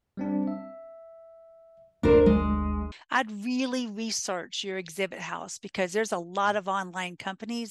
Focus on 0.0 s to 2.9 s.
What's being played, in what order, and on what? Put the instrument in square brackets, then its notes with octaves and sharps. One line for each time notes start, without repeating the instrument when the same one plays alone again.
[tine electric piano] G3 C4 D4
E5
[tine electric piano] G1 D2 [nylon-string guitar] D4 A#4 C5
[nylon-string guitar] G#3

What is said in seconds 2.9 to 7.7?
I'd really research your exhibit house because there's a lot of online companies